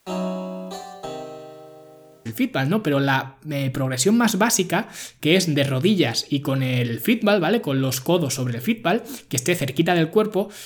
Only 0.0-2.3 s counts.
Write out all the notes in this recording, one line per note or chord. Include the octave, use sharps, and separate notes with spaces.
F#3 C#4 D#4 E4 F#4
G4 C5 D5 F#5 C6
C3 D#3 C4